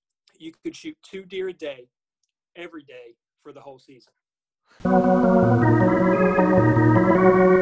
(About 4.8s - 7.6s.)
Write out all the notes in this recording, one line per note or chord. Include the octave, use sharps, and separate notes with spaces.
F#3 B3
F#3 B3
F#3 A#3
A#2 B3
A#2 D#4
F#3
E4
F#3
G#4
F#3
F#3 D#4
A#2 D#4
A#2 D#4
F#3 E4
F#3 F#4
F#3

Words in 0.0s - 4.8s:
you could shoot two deer a day, every day for the whole season.